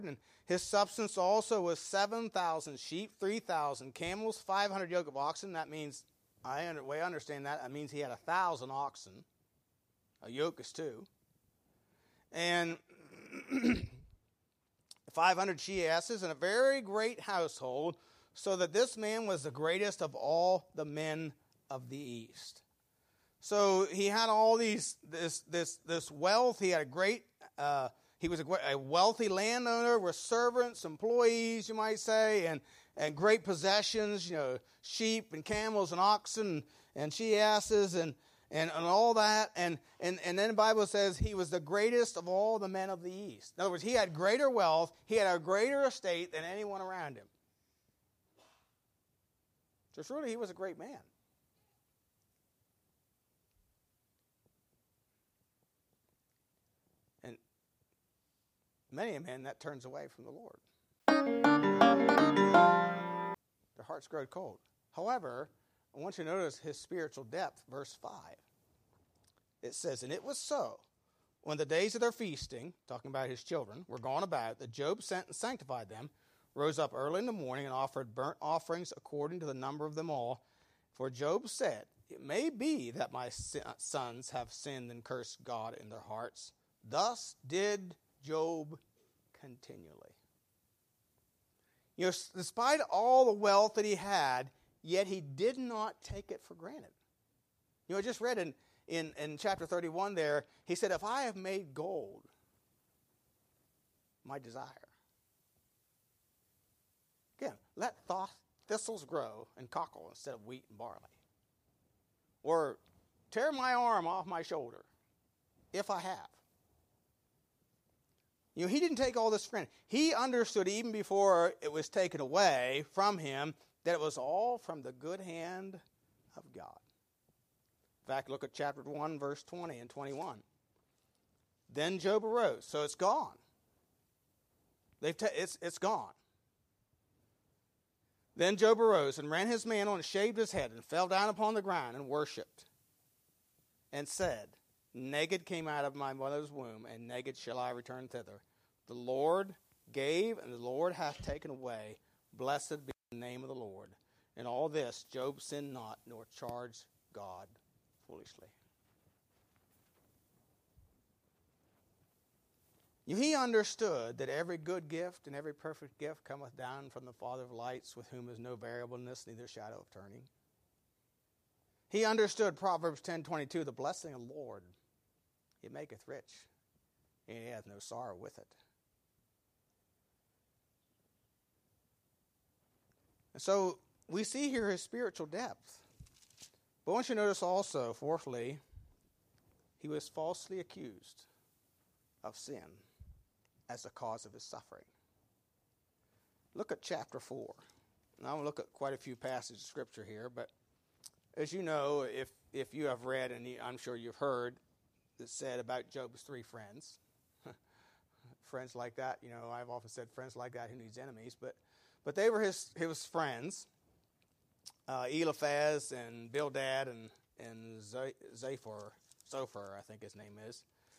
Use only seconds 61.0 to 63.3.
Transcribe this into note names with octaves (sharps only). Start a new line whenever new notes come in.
C#4 D#4
A#3
D3 D4
G3
A#3 C#4
A#3
D4
D3 D#4
G3
F3 F4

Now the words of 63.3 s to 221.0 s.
Their hearts grow cold. However, I want you to notice his spiritual depth, verse 5 it says, And it was so, when the days of their feasting, talking about his children, were gone about, that Job sent and sanctified them, rose up early in the morning, and offered burnt offerings according to the number of them all. For Job said, It may be that my sons have sinned and cursed God in their hearts. Thus did Job continually. You know, despite all the wealth that he had, yet he did not take it for granted. You know, I just read in in, in chapter 31 there, he said, If I have made gold my desire. Again, let thistles grow and cockle instead of wheat and barley. Or tear my arm off my shoulder, if I have. You know, he didn't take all this for granted. He understood even before it was taken away from him that it was all from the good hand of God. In fact, look at chapter 1, verse 20 and 21. Then Job arose. So it's gone. They've ta- it's, it's gone. Then Job arose and ran his mantle and shaved his head and fell down upon the ground and worshipped and said, Naked came out of my mother's womb, and naked shall I return thither. The Lord gave, and the Lord hath taken away. Blessed be the name of the Lord. In all this Job sinned not, nor charged God foolishly. He understood that every good gift and every perfect gift cometh down from the Father of lights, with whom is no variableness, neither shadow of turning. He understood Proverbs 10:22, the blessing of the Lord, it maketh rich, and he hath no sorrow with it. And so we see here his spiritual depth. But I want you to notice also, fourthly, he was falsely accused of sin as the cause of his suffering. Look at chapter 4. Now, I'm going to look at quite a few passages of scripture here, but as you know, if, if you have read, and I'm sure you've heard, that said about Job's three friends. friends like that, you know, I've often said friends like that who needs enemies, but, but they were his, his friends uh, Eliphaz and Bildad and and Zophar, Zophar, I think his name is.